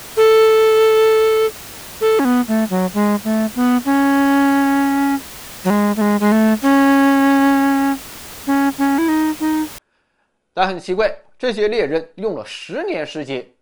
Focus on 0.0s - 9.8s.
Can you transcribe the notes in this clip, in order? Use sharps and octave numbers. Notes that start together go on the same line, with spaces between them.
A4
A4
C#4
B3
A3
F#3
G#3
A3
B3
C#4
F#3
G#3
A3
G#3
G#3
A3
C#4
C#4
C#4
E4
D#4
D#4